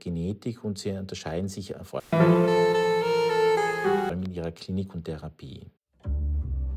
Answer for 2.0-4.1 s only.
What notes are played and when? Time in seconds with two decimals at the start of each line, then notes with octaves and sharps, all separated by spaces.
2.12 E3
2.20 F3 A4
2.47 A4
2.75 A4
3.02 A#4
3.30 A4
3.57 G#4
3.85 G3 F#4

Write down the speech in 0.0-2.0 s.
Genetik und sie unterscheiden sich vor